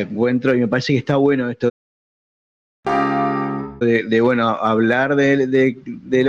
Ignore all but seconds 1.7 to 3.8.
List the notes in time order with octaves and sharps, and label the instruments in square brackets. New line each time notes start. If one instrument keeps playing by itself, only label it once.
[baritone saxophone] C#2 [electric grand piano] G4 F5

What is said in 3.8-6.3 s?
de, bueno hablar del